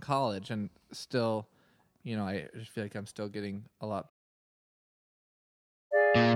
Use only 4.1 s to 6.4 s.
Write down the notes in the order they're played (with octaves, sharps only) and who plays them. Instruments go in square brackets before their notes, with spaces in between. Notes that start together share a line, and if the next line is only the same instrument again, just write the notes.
[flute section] G#4 D5 F5
[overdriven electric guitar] A#2